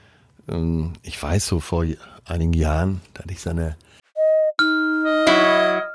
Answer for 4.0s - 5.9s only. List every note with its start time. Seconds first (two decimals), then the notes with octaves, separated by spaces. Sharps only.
4.17 D#5
4.59 D#4 F6
5.03 D#5
5.27 F#3 E4